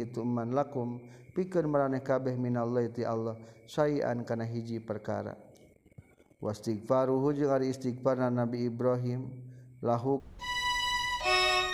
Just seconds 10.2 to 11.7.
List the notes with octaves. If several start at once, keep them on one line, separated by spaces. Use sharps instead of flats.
B5
F#4 D#5 A#6 E7